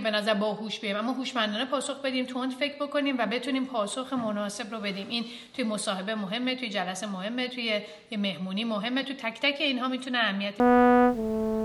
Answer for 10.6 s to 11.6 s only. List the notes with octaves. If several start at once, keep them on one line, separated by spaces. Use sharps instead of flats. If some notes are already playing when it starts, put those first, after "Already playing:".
Already playing: B3
A3